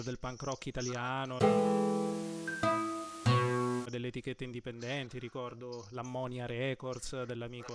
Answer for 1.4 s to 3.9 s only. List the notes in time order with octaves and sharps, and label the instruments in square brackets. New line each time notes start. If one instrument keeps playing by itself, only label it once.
[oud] E3 G#3 [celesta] A4 B4 G5
[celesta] G6
[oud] E4 [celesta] D#6
[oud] B2